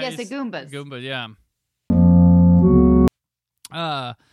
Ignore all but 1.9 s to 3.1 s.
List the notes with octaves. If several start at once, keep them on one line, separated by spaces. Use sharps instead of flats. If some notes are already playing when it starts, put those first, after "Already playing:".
Already playing: F2 F3 A#3
C#2 C#3 F#3 B3 F#4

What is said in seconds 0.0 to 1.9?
Yes, the Goombas. Goomba, yeah.